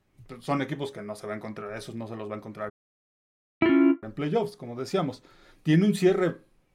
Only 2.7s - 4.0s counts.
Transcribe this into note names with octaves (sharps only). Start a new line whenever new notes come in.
C#4 E4 F4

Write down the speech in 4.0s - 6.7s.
en playoffs, como decíamos. Tiene un cierre